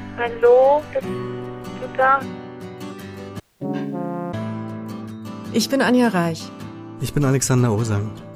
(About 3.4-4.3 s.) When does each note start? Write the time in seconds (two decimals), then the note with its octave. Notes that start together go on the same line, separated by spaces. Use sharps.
3.61 D3 F#3 G#3 C#4
3.92 F3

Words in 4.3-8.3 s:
Ich bin Anja Reich. Ich bin Alexander Osang.